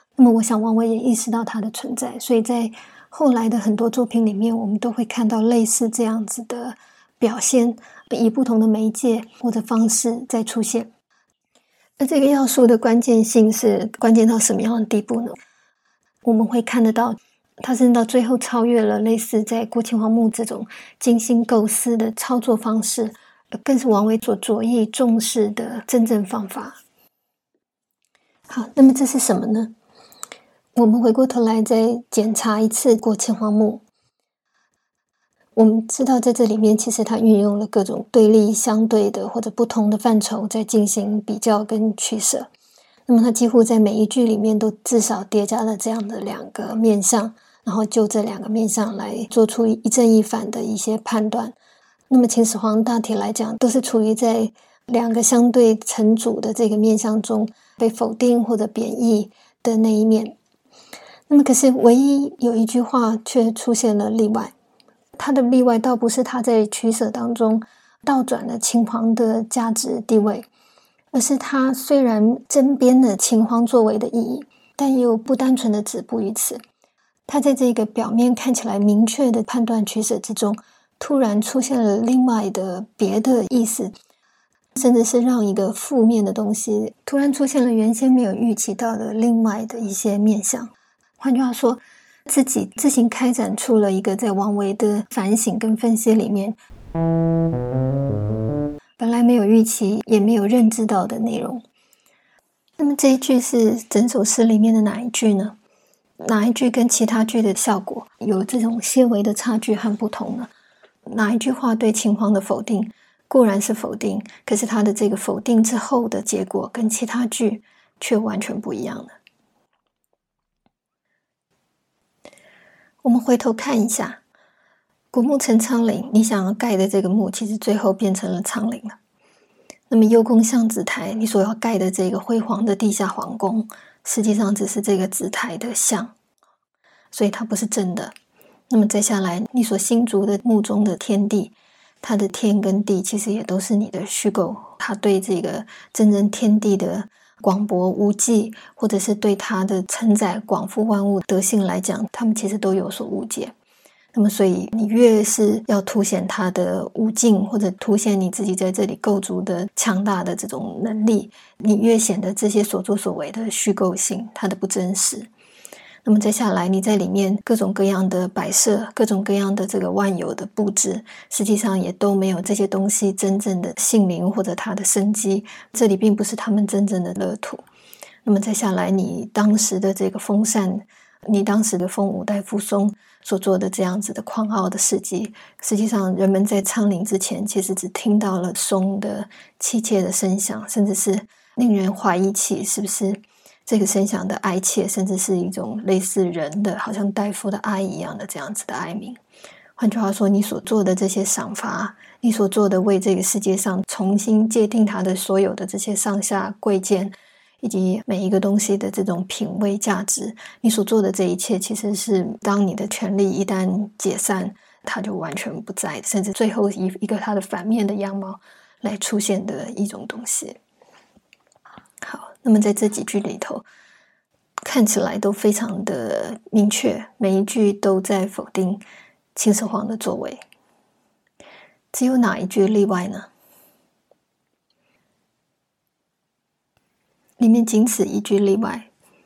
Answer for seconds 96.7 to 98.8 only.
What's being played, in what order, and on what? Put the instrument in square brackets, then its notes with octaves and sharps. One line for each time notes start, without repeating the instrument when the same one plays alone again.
[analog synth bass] E3
B2
C3
C#3
G#2
A2
D3